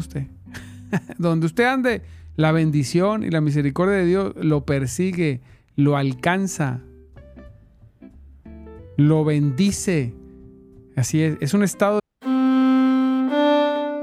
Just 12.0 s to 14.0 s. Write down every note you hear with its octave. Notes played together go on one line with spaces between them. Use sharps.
C4
D4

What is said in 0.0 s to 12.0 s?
usted. Donde usted ande, la bendición y la misericordia de Dios lo persigue, lo alcanza, lo bendice. Así es. Es un estado